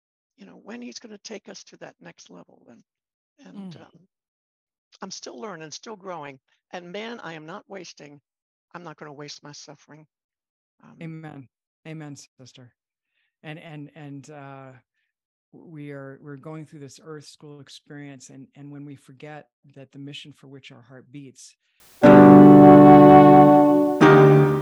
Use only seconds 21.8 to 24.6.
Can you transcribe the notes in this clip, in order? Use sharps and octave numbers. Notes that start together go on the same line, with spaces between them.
B2 D3 G3 D4 F#4
D2 D#4 G4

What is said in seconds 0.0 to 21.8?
you know, when He's going to take us to that next level. And and mm. um, I'm still learning, still growing. And man, I am not wasting. I'm not going to waste my suffering. Um, Amen. Amen, sister. And and and uh, we are we're going through this earth school experience and and when we forget that the mission for which our heart beats